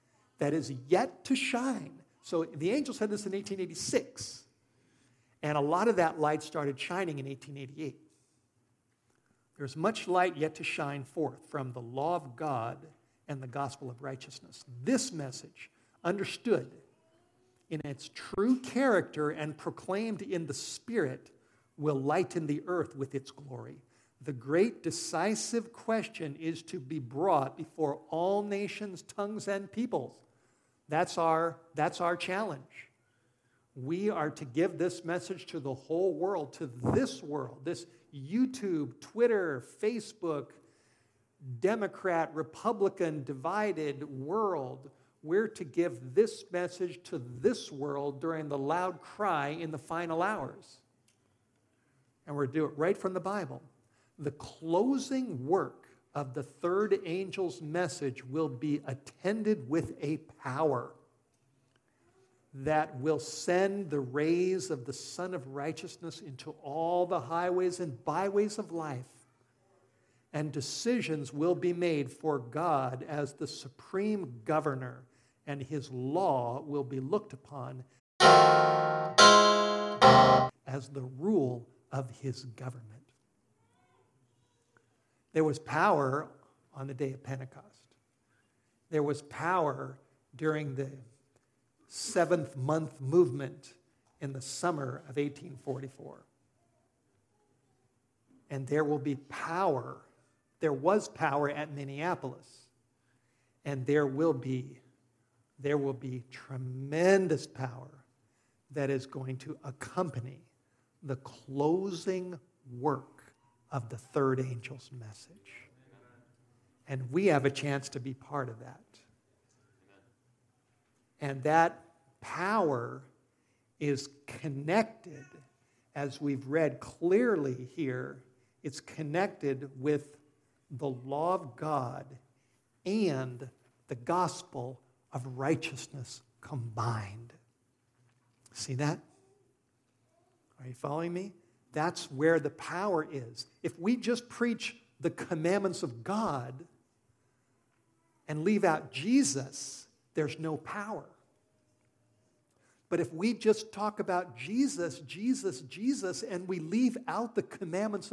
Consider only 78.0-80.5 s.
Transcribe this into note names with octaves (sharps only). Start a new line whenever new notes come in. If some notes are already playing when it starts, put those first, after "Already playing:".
D#3 F3 A3 F#4
G#3 E4 F4 C5 F5 F#5
D#2 G#2 C3